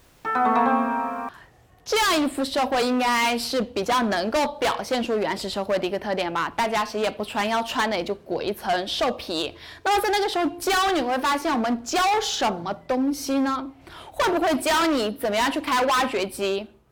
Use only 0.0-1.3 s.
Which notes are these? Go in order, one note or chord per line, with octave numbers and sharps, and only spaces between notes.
A4
B3
A3
A#3
C4